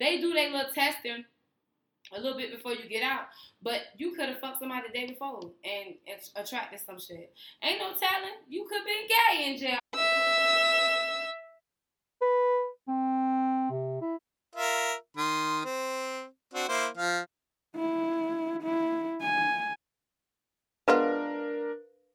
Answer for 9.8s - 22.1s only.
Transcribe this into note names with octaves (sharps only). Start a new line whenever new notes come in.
E5 E6
B4
C4
C3
E4
F4 A#4 E5
D#3 C6
C4
C4 D4 F#4
A#3 E4 C5
F3 F5
E4
E4
G#5
G#3 B3 D4 F4 A#4 B4 F5